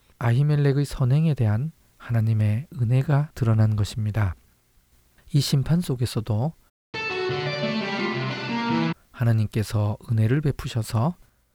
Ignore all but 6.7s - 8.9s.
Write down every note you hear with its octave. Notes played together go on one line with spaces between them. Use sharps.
A4
F#4
D3
D5
A3
G3
F4
C3
D4
A#3
E3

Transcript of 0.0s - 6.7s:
아히멜렉의 선행에 대한 하나님의 은혜가 드러난 것입니다. 이 심판 속에서도